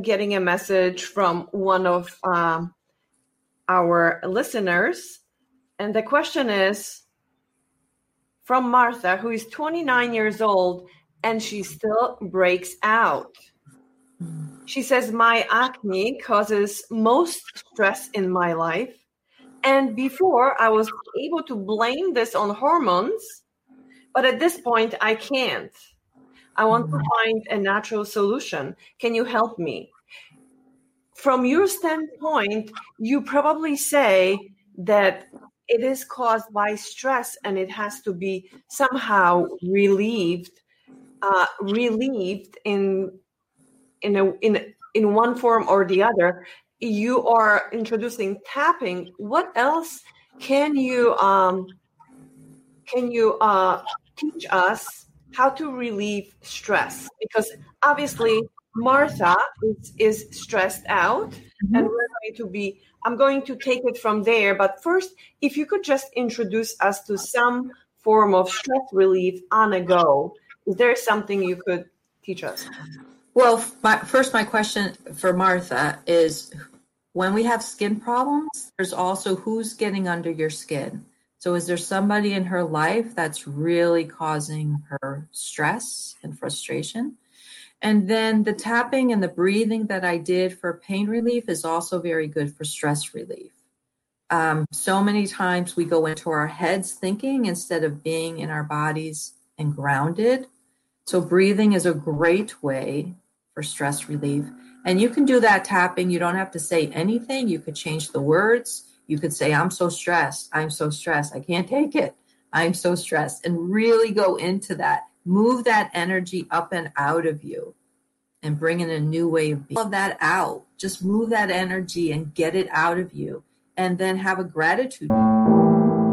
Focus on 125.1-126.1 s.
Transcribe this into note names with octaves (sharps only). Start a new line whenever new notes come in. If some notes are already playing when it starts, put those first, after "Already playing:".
Already playing: A2 C#5
E3 G3 A#3
A2